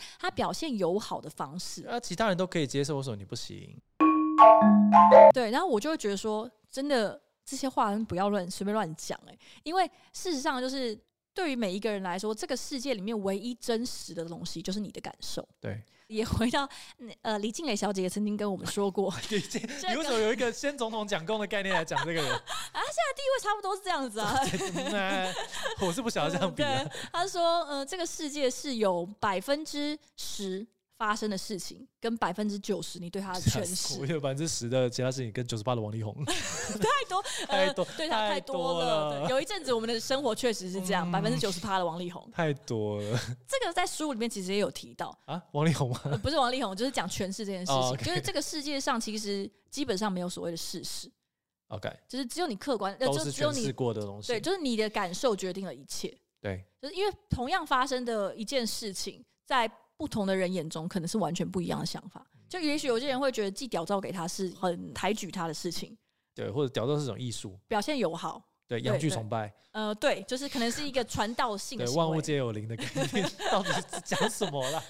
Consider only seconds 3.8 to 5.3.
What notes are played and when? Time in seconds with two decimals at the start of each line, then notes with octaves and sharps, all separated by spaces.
4.01 D#4
4.38 E5 F5 G#5 A5 C#6
4.61 G#3
4.92 F5 G#5 A5 C6
5.11 C5 C#5 D#5 E5 G#5 A5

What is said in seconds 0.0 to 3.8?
他表现友好的方式，啊，其他人都可以接受，为什么你不行？